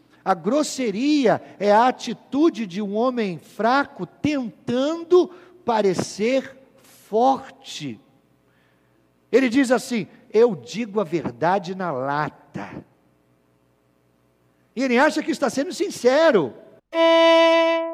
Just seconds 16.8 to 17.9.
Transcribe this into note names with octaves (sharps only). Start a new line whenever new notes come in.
E4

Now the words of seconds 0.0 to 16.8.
A grosseria é a atitude de um homem fraco tentando parecer forte. Ele diz assim: Eu digo a verdade na lata. E ele acha que está sendo sincero.